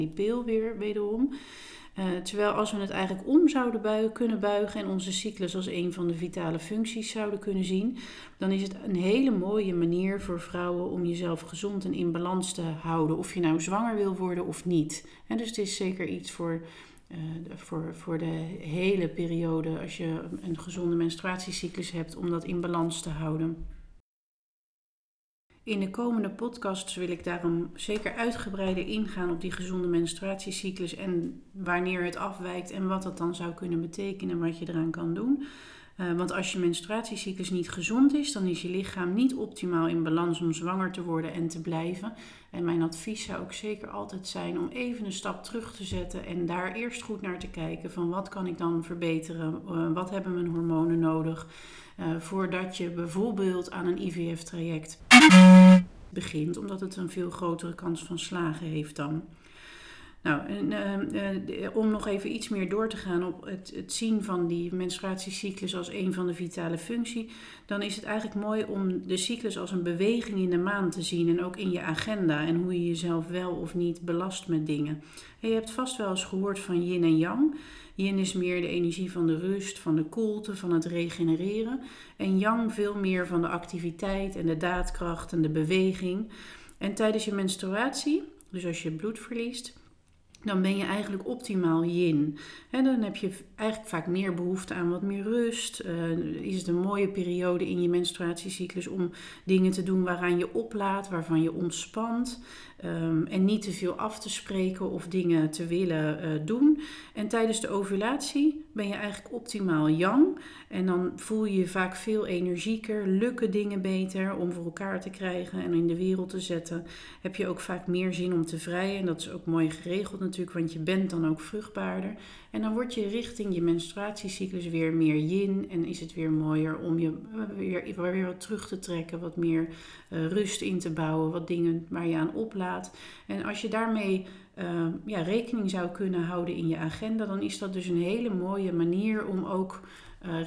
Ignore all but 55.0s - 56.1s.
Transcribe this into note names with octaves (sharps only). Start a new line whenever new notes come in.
B3
D#4
F#3